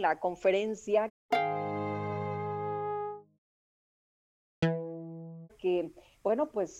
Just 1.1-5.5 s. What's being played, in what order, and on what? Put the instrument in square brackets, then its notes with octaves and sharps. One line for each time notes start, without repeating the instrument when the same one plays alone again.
[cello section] G#2 D#3 C5 [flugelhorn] G#4 [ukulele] F5 G5
[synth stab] E3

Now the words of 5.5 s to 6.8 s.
que, bueno, pues